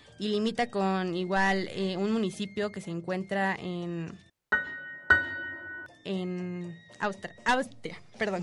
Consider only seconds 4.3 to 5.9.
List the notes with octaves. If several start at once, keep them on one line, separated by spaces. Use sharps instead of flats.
F#6 A#6
F#6 A#6